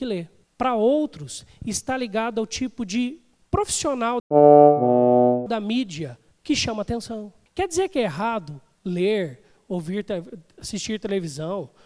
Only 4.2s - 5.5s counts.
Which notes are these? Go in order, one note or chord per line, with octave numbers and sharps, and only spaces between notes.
D3
B2